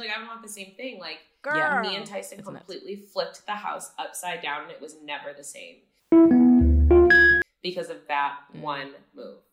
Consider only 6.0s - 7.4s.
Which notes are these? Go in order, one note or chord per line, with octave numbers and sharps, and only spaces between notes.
E4
B3
D2
F4
G#6